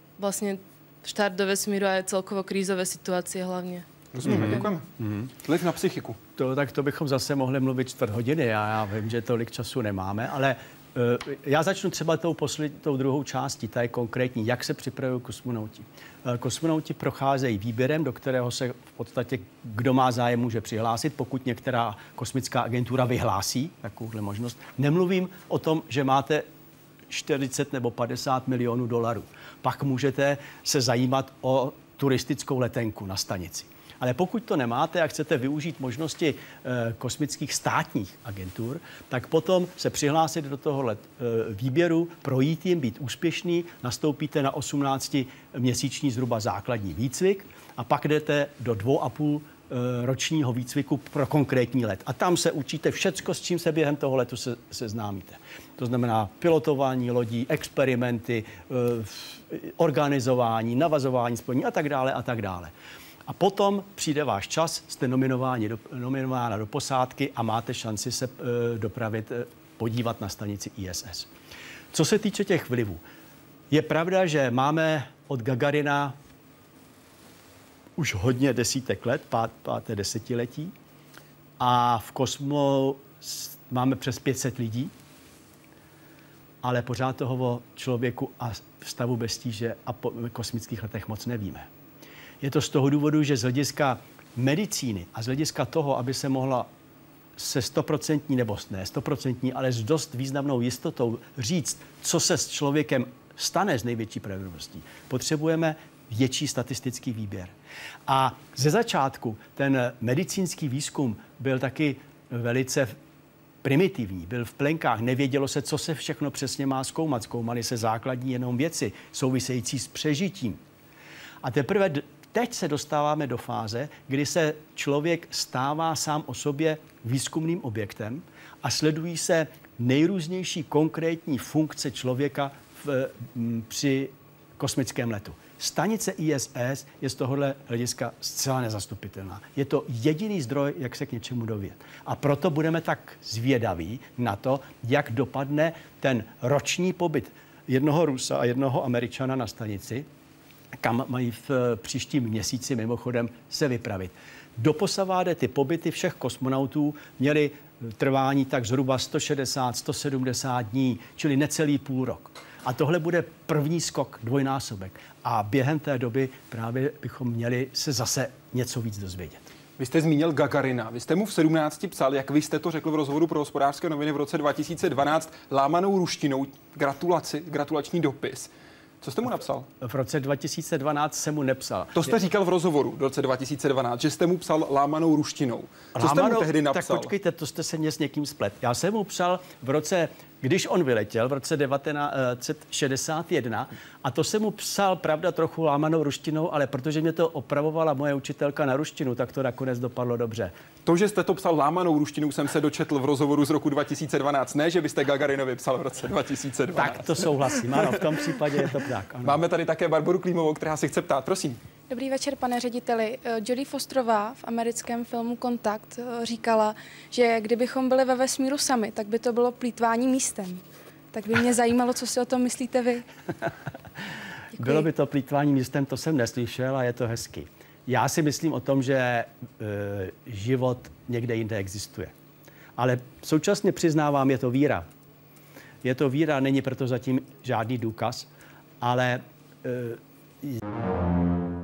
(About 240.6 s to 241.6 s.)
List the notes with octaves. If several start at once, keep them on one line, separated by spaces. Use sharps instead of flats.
G#2
A#2
F#2
F2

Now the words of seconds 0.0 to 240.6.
vlastne štart do vesmíru a celkovo krízové situácie hlavně. Rozumím, mm-hmm. děkujeme. Mm-hmm. Vliv na psychiku. To, tak to bychom zase mohli mluvit čtvrt hodiny a já vím, že tolik času nemáme, ale já začnu třeba tou, posled, tou druhou částí, ta je konkrétní, jak se připravují kosmonauti. Uh, kosmonauti procházejí výběrem, do kterého se v podstatě kdo má zájem může přihlásit, pokud některá kosmická agentura vyhlásí takovouhle možnost. Nemluvím o tom, že máte 40 nebo 50 milionů dolarů. Pak můžete se zajímat o turistickou letenku na stanici. Ale pokud to nemáte a chcete využít možnosti e, kosmických státních agentur, tak potom se přihlásit do toho let, e, výběru, projít jim, být úspěšný, nastoupíte na 18-měsíční zhruba základní výcvik a pak jdete do dvou a půl eh, ročního výcviku pro konkrétní let. A tam se učíte všecko, s čím se během toho letu se, seznámíte. To znamená pilotování lodí, experimenty, organizování, navazování spojení a tak dále a tak dále. A potom přijde váš čas, jste nominováni do, nominována do posádky a máte šanci se e, dopravit, e, podívat na stanici ISS. Co se týče těch vlivů, je pravda, že máme od Gagarina už hodně desítek let, pát, páté desetiletí, a v kosmu máme přes 500 lidí, ale pořád toho o člověku a stavu bez tíže a po kosmických letech moc nevíme. Je to z toho důvodu, že z hlediska medicíny a z hlediska toho, aby se mohla se stoprocentní, nebo ne stoprocentní, ale s dost významnou jistotou říct, co se s člověkem stane s největší pravděpodobností, potřebujeme větší statistický výběr. A ze začátku ten medicínský výzkum byl taky velice primitivní, byl v plenkách, nevědělo se, co se všechno přesně má zkoumat. Zkoumaly se základní jenom věci související s přežitím. A teprve teď se dostáváme do fáze, kdy se člověk stává sám o sobě výzkumným objektem a sledují se nejrůznější konkrétní funkce člověka v, m, při kosmickém letu. Stanice ISS je z tohohle hlediska zcela nezastupitelná. Je to jediný zdroj, jak se k něčemu dovět. A proto budeme tak zvědaví na to, jak dopadne ten roční pobyt jednoho Rusa a jednoho Američana na stanici, kam mají v eh, příštím měsíci mimochodem se vypravit. Doposaváde ty pobyty všech kosmonautů měly trvání tak zhruba 160, 170 dní, čili necelý půl rok. A tohle bude první skok, dvojnásobek. A během té doby právě bychom měli se zase něco víc dozvědět. Vy jste zmínil Gagarina. Vy jste mu v 17 psal, jak vy jste to řekl v rozhovoru pro hospodářské noviny v roce 2012, lámanou ruštinou gratulaci, gratulační dopis. Co jste mu napsal? V roce 2012 jsem mu nepsal. To jste říkal v rozhovoru v roce 2012, že jste mu psal lámanou ruštinou. Co lámanou, jste mu tehdy napsal? Tak počkejte, to jste se mě s někým splet. Já jsem mu psal v roce když on vyletěl v roce 1961, a to jsem mu psal, pravda, trochu lámanou ruštinou, ale protože mě to opravovala moje učitelka na ruštinu, tak to nakonec dopadlo dobře. To, že jste to psal lámanou ruštinou, jsem se dočetl v rozhovoru z roku 2012. Ne, že byste Gagarinovi psal v roce 2012. Tak to souhlasím, ano, v tom případě je to tak. Ano. Máme tady také Barboru Klímovou, která se chce ptát. Prosím. Dobrý večer, pane řediteli. Eh, Jodie Fosterová v americkém filmu Kontakt eh, říkala, že kdybychom byli ve vesmíru sami, tak by to bylo plítvání místem. Tak by mě zajímalo, co si o tom myslíte vy. Děkuji. Bylo by to plítvání místem, to jsem neslyšel a je to hezky. Já si myslím o tom, že e, život někde jinde existuje. Ale současně přiznávám, je to víra. Je to víra, není proto zatím žádný důkaz, ale e,